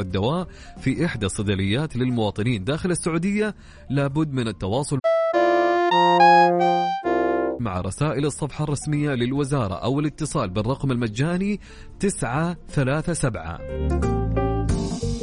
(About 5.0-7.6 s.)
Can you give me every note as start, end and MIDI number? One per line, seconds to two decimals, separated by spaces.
5.04 5.33 76
5.34 5.73 41
5.34 5.73 64
5.34 5.87 65
5.34 5.73 74
5.91 6.87 53
5.91 6.17 82
6.20 6.45 80
6.60 6.98 79
7.05 7.53 36
7.05 7.50 65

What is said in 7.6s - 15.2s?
مع رسائل الصفحة الرسمية للوزارة أو الاتصال بالرقم المجاني 937